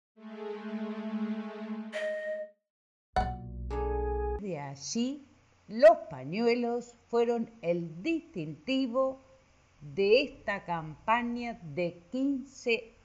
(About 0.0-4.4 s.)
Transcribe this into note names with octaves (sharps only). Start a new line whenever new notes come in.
G#3 A3
D#5
B1 A#2 D5 F#5
D3 D4 D#4 G#4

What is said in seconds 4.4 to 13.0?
de allí, los pañuelos fueron el distintivo de esta campaña de 15